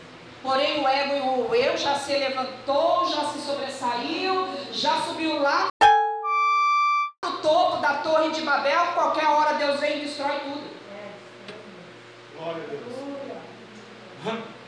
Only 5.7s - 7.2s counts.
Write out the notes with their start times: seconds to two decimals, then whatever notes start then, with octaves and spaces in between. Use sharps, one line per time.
5.81 A4 G5 G#5
6.25 D6